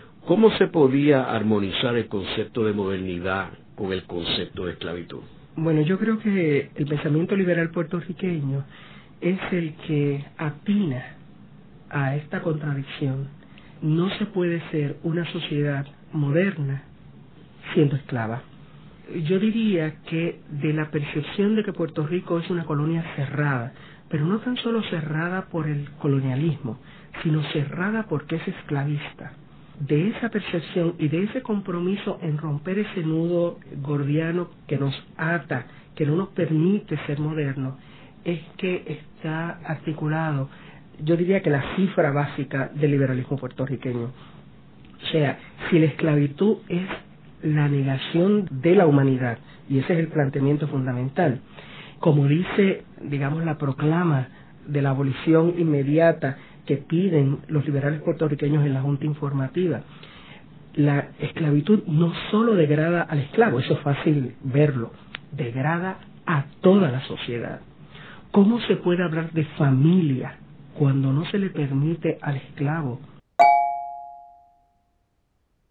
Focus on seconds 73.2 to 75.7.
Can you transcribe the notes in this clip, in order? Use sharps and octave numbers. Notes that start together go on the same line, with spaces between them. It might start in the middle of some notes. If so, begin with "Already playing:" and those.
F5 G#5